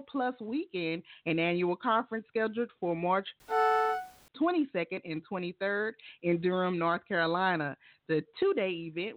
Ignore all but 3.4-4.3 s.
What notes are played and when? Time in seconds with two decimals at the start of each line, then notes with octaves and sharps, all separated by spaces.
3.50 A4 F#5